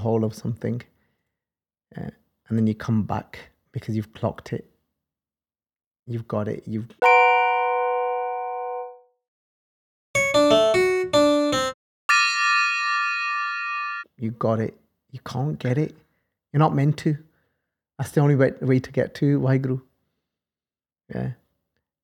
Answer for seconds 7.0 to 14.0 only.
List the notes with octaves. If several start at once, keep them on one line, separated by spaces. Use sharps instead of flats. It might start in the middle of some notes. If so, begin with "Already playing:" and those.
B4 F#5 A#5 C6 D7
C#5
D4
A3
F#4
D4
C4
D6 F6 A6 A#6 D#7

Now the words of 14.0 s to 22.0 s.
you got it. You can't get it. You're not meant to. That's the only way, way to get to Waheguru. Yeah.